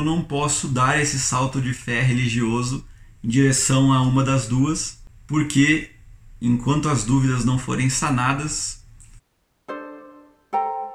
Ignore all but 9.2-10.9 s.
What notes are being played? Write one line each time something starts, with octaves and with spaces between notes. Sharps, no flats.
D4 A4 C5
A4 C5 G5 A#5